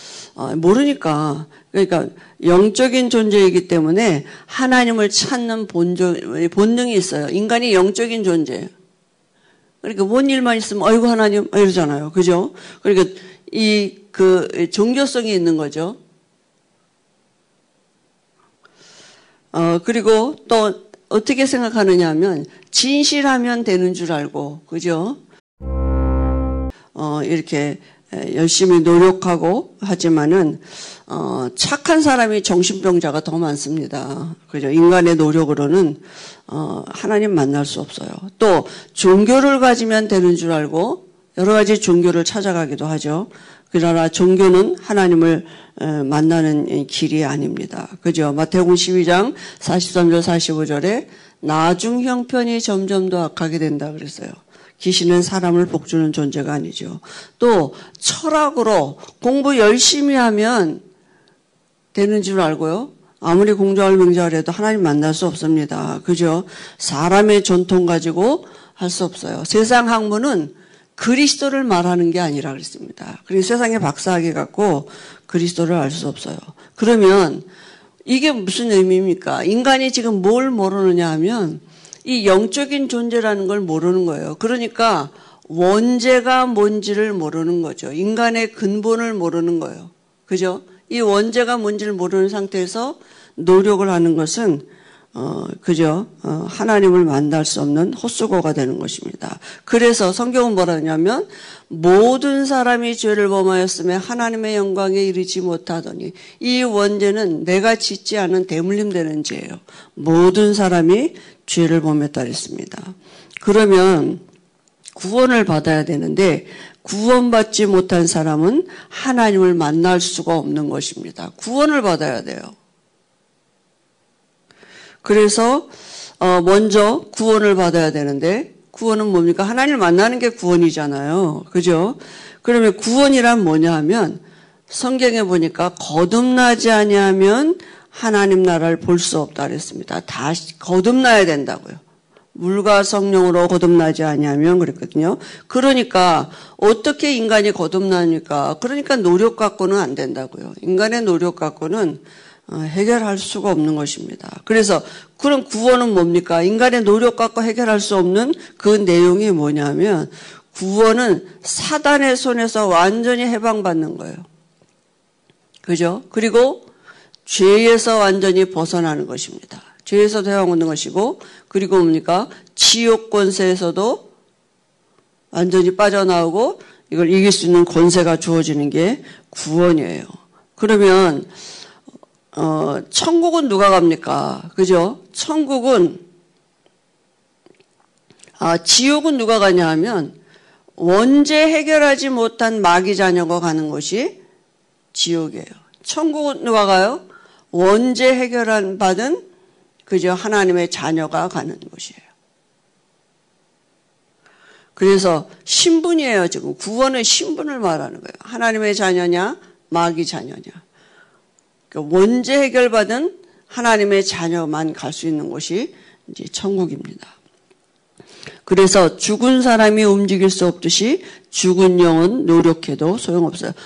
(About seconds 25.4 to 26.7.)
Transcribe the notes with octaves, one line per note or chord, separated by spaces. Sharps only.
C2 C4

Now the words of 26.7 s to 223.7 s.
어, 이렇게 열심히 노력하고 하지만은 어, 착한 사람이 정신병자가 더 많습니다. 그죠? 인간의 노력으로는 어, 하나님 만날 수 없어요. 또 종교를 가지면 되는 줄 알고 여러 가지 종교를 찾아가기도 하죠. 그러나 종교는 하나님을 만나는 길이 아닙니다. 그죠? 마태복음 12장 43절 45절에 나중 형편이 점점 더 악하게 된다 그랬어요. 귀신은 사람을 복주는 존재가 아니죠. 또 철학으로 공부 열심히 하면 되는 줄 알고요. 아무리 공부할 명절해도 하나님 만날 수 없습니다. 그죠? 사람의 전통 가지고 할 수 없어요. 세상 학문은 그리스도를 말하는 게 아니라 그랬습니다. 그리고 세상에 박사학위 갖고 그리스도를 알 수 없어요. 그러면 이게 무슨 의미입니까? 인간이 지금 뭘 모르느냐 하면 이 영적인 존재라는 걸 모르는 거예요. 그러니까 원죄가 뭔지를 모르는 거죠. 인간의 근본을 모르는 거예요. 그죠? 이 원죄가 뭔지를 모르는 상태에서 노력을 하는 것은 어, 그죠? 어, 하나님을 만날 수 없는 헛수고가 되는 것입니다. 그래서 성경은 뭐라 하냐면 모든 사람이 죄를 범하였으며 하나님의 영광에 이르지 못하더니 이 원죄는 내가 짓지 않은 대물림 되는 죄예요. 모든 사람이 죄를 범했다 그랬습니다. 그러면 구원을 받아야 되는데 구원받지 못한 사람은 하나님을 만날 수가 없는 것입니다. 구원을 받아야 돼요. 그래서 어, 먼저 구원을 받아야 되는데 구원은 뭡니까? 하나님을 만나는 게 구원이잖아요. 그죠? 그러면 구원이란 뭐냐 하면 성경에 보니까 거듭나지 아니하면 하나님 나라를 볼 수 없다 그랬습니다. 다시 거듭나야 된다고요. 물과 성령으로 거듭나지 아니하면 그랬거든요. 그러니까 어떻게 인간이 거듭나니까 그러니까 노력 갖고는 안 된다고요. 인간의 노력 갖고는 어, 해결할 수가 없는 것입니다. 그래서 그럼 구원은 뭡니까? 인간의 노력 갖고 해결할 수 없는 그 내용이 뭐냐면 구원은 사단의 손에서 완전히 해방받는 거예요. 그죠? 그리고 죄에서 완전히 벗어나는 것입니다. 죄에서 대항 얻는 것이고 그리고 뭡니까? 지옥 권세에서도 완전히 빠져나오고 이걸 이길 수 있는 권세가 주어지는 게 구원이에요. 그러면 어, 천국은 누가 갑니까? 그죠? 천국은 아, 지옥은 누가 가냐 하면 원죄 해결하지 못한 마귀 자녀가 가는 것이 지옥이에요. 천국은 누가 가요? 원죄 해결한 받은 그저 하나님의 자녀가 가는 곳이에요. 그래서 신분이에요, 지금. 구원의 신분을 말하는 거예요. 하나님의 자녀냐, 마귀 자녀냐. 그러니까 원죄 해결받은 하나님의 자녀만 갈 수 있는 곳이 이제 천국입니다. 그래서 죽은 사람이 움직일 수 없듯이 죽은 영은 노력해도 소용없어요.